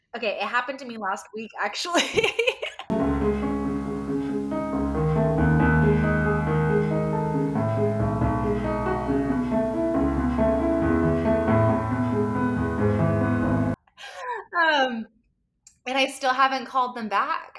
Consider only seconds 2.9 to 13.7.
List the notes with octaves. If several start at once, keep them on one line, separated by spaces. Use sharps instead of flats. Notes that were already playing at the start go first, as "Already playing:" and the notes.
Already playing: C#3 F#3 A3
C#2
G#3
C#4
C#3
C#3
C#3
G#3
D#4
C#2
D#3
A3
D#2
D#2
G#3
D#4
G#4
D#3
G#3
D#4
A4
C#3
A2
G#3
B1
B1
G#3
D#4
F#4
C#3
B2
A3
E4
C#2
B2
A3
E4
E2
E3
A3
A2
A2
B2
G#3
B3
E2
G#2
E3
B3
G#1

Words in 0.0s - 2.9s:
Okay, it happened to me last week actually.